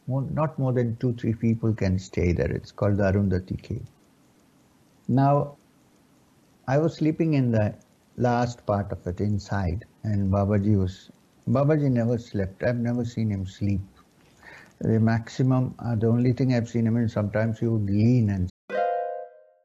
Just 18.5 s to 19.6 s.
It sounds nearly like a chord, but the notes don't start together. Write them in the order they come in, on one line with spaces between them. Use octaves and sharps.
B4 C5 D#5 F5